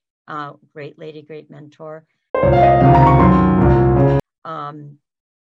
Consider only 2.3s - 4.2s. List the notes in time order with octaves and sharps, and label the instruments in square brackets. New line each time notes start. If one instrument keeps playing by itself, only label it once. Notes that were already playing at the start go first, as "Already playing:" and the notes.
[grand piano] C5
C2 A#2 C#5
F5
D#5
C#2 C3 D#3 F5
A#5
C#6
F#2 D#3 C6
C2 A#2
C#3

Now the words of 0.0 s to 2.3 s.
uh, great lady, great mentor.